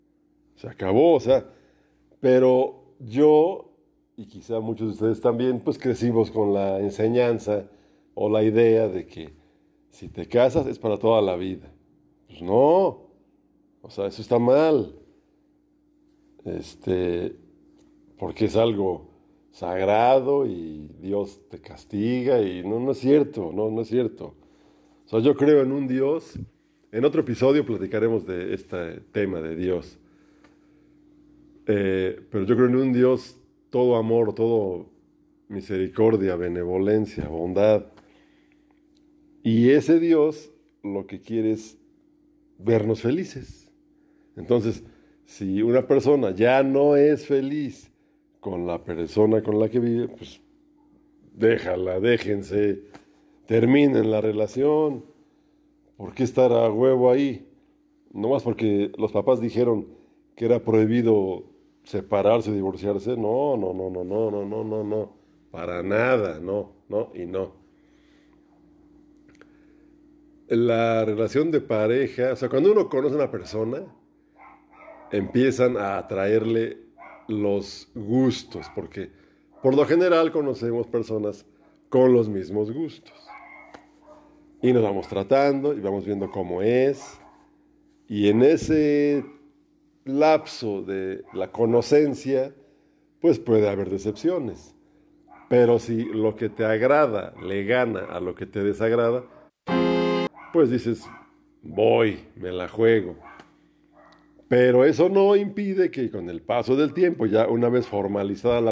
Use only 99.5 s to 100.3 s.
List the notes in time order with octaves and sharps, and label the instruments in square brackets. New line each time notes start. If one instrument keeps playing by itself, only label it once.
[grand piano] F3 G#3 C4 [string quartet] G#4 C5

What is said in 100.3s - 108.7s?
pues dices, voy, me la juego. Pero eso no impide que con el paso del tiempo, ya una vez formalizada la